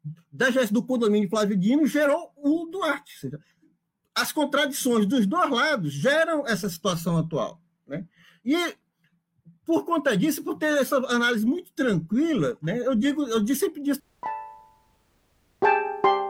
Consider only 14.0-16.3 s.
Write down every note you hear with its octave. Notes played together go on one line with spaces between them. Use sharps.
A5 B5
G4 G#4 G5 A5
G4 A5 C6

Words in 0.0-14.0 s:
da gestão do condomínio Flávio Dino gerou o Duarte. Ou seja, as contradições dos dois lados geram essa situação atual. Né? E por conta disso, por ter essa análise muito tranquila, né, eu digo, eu sempre disse